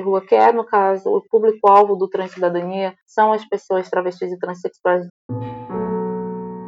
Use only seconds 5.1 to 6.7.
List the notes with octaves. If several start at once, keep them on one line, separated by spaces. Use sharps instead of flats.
B2
F#3 A3